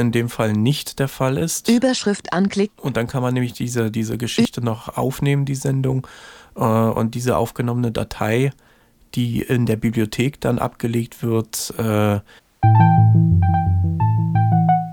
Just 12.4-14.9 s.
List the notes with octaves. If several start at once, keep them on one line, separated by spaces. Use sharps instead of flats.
A2 G5
A5
E3 G5
A2
E3
F#2
G5
E3
G5
F#2
E3
A2 A5
E3
A2 G5
E3 F#5
F#5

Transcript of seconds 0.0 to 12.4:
in dem Fall nicht der Fall ist. Überschrift an Klick. Und dann kann man nämlich diese, diese Geschichte noch aufnehmen, die Sendung, äh, und diese aufgenommene Datei, die in der Bibliothek dann abgelegt wird, äh,